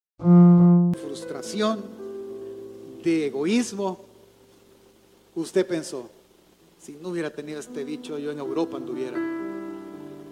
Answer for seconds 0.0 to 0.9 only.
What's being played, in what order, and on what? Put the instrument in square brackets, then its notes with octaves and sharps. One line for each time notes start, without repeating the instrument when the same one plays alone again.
[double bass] F3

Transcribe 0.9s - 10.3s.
frustración, de egoísmo, usted pensó, si no hubiera tenido este bicho, yo en Europa anduviera.